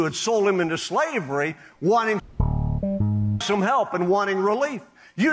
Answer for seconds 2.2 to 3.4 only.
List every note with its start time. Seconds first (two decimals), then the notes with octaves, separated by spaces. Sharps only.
2.39 D1
2.83 G3
3.00 G#2